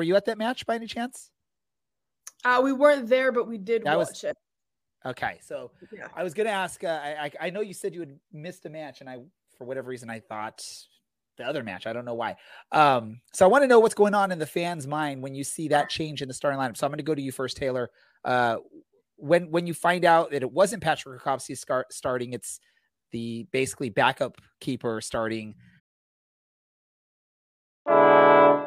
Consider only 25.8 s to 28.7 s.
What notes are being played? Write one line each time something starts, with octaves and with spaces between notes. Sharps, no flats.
B2 D3 G#3 D4 E4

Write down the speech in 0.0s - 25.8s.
you at that match by any chance? Uh, we weren't there, but we did watch was- it. Okay, so Yeah. I was going to ask. Uh, I, I I know you said you had missed a match, and I for whatever reason I thought the other match. I don't know why. Um, so I want to know what's going on in the fans' mind when you see that change in the starting lineup. So I'm going to go to you first, Taylor. Uh, when when you find out that it wasn't Patrick Rakovsky start, starting, it's the basically backup keeper starting.